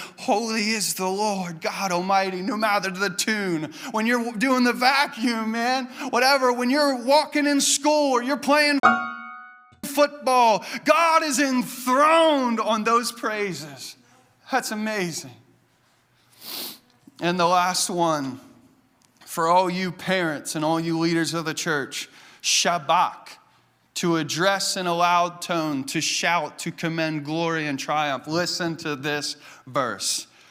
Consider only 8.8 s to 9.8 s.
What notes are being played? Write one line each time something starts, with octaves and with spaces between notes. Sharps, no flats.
F#5 C#6 D#6 F6